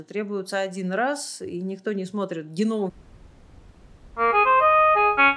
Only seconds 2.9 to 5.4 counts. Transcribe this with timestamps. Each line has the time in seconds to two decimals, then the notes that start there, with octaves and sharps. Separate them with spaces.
4.18 A#3
4.33 G#4
4.45 C5
4.60 D#5
4.95 G#4
5.18 C#4